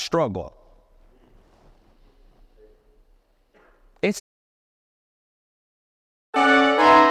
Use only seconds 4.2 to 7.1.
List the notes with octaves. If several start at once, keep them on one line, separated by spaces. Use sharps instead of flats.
C#4 A4 D5 F#5
D#4 B4 E5 G#5 A#5 C6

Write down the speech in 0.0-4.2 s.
struggle. It's